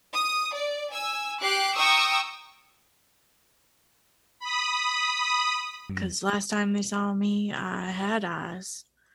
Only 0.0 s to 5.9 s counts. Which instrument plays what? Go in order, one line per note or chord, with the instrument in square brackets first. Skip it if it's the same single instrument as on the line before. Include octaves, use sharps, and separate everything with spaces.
[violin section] D#6
D5
G#5 E6
G4 D6 F#6 C7
G5 A#5 C#6 D#6 E6
[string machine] B5 D#6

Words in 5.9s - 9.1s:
Because last time they saw me, I had eyes.